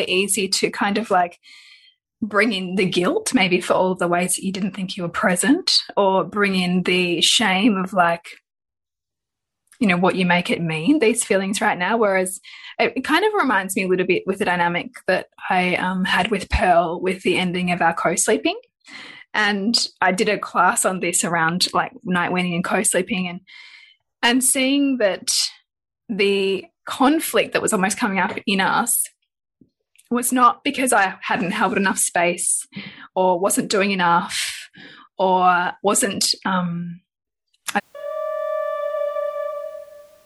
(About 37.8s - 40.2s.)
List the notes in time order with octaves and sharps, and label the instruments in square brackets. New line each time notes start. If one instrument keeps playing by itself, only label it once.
[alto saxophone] D5 [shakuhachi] D#5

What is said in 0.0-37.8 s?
easy to kind of like bring in the guilt, maybe for all the ways that you didn't think you were present, or bring in the shame of like, you know, what you make it mean, these feelings right now. Whereas it, it kind of reminds me a little bit with the dynamic that I um, had with Pearl with the ending of our co sleeping. And I did a class on this around like night weaning and co sleeping and and seeing that the conflict that was almost coming up in us was not because I hadn't held enough space or wasn't doing enough or wasn't, um, I